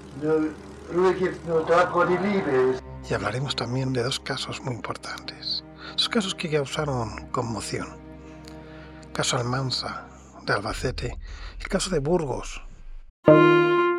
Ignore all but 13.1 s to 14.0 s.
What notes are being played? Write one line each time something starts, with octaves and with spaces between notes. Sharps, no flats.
D#3 F4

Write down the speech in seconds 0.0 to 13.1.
Y hablaremos también de dos casos muy importantes. Dos casos que causaron conmoción. Caso Almansa, de Albacete, el caso de Burgos